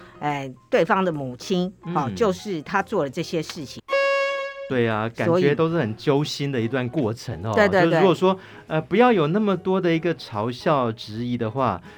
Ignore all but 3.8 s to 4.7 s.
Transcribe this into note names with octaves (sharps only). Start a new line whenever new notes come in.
C#5